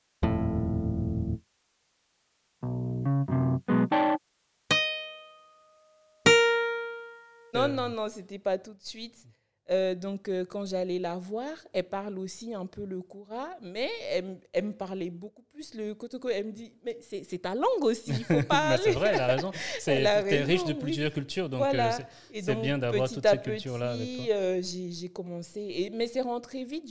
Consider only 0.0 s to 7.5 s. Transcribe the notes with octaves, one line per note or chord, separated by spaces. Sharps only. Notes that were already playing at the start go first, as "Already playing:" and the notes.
D#1 F2 A2
B1
C#3
F#2 A2 C3
B2 F#3 G#3 B3
D#4 C#5 D5 G5 A5
D#5
A#4